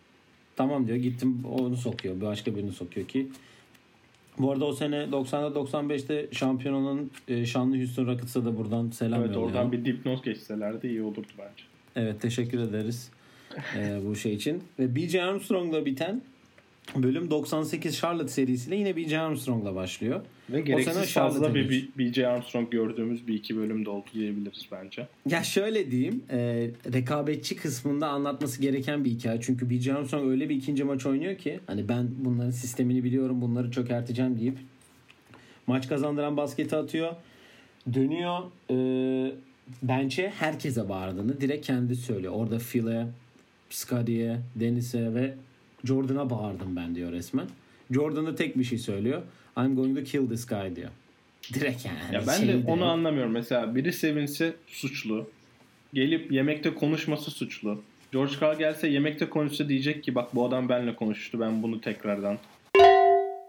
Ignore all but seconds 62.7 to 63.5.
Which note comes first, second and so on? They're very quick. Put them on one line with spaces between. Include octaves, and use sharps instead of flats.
G4 F5 F#5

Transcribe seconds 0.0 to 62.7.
Tamam diyor. Gittim onu sokuyor. Başka birini sokuyor ki. Bu arada o sene 90'da 95'te şampiyon olan e, şanlı Houston Rockets'a da buradan selam Evet yollayalım. oradan bir dipnot geçselerdi iyi olurdu bence. Evet teşekkür ederiz e, bu şey için. Ve B.J. Armstrong'la biten Bölüm 98 Charlotte serisiyle yine B.J. Armstrong'la başlıyor. Ve gereksiz fazla bir B.J. Armstrong gördüğümüz bir iki bölüm de oldu diyebiliriz bence. Ya şöyle diyeyim. E, rekabetçi kısmında anlatması gereken bir hikaye. Çünkü B.J. Armstrong öyle bir ikinci maç oynuyor ki hani ben bunların sistemini biliyorum bunları çökerteceğim deyip maç kazandıran basketi atıyor. Dönüyor e, bench'e herkese bağırdığını direkt kendi söylüyor. Orada Phil'e, Scotty'ye, Dennis'e ve Jordan'a bağırdım ben diyor resmen. Jordan da tek bir şey söylüyor. I'm going to kill this guy diyor. Direkt yani. Ya ben de onu anlamıyorum. Mesela biri sevinse suçlu. Gelip yemekte konuşması suçlu. George Carl gelse yemekte konuşsa diyecek ki bak bu adam benimle konuştu. Ben bunu tekrardan